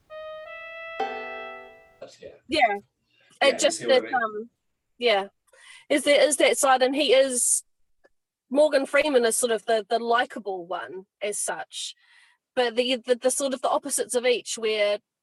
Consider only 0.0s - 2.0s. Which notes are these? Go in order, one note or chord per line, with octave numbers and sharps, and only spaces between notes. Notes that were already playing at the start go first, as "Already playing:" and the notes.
D#5
E5
B3 G4 A4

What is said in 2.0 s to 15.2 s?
yeah. Yeah. Yeah, It just what I that mean? um yeah. Is there is that side and he is Morgan Freeman is sort of the the likable one as such. But the, the the sort of the opposites of each where